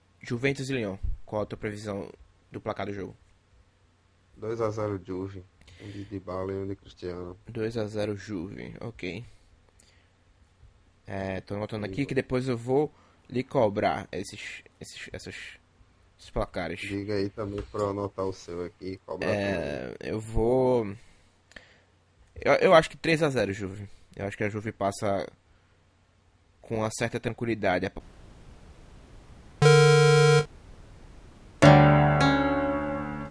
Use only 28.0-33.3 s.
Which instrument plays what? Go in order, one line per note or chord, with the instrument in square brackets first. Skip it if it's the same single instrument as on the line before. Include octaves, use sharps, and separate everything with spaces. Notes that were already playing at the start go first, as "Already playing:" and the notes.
[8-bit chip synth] D3 A#4
[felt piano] D2 C#5 [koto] D3 G3
[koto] C#4